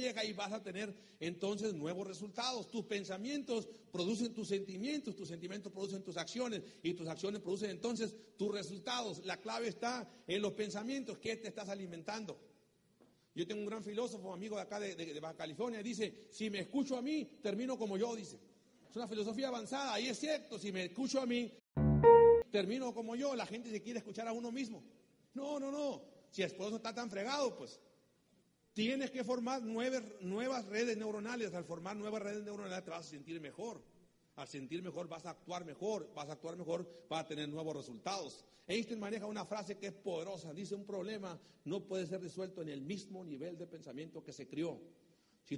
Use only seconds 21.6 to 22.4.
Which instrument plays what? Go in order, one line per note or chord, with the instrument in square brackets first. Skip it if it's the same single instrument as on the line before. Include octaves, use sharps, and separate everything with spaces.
[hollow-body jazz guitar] D2
A#4